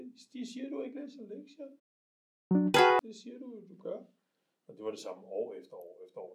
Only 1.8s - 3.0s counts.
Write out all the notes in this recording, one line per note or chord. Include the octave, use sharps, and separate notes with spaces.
F#3 D4
F#4 G#4 B4 G5 A5 F6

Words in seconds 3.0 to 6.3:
Det siger du, du gør. Og det var det samme år efter år efter år.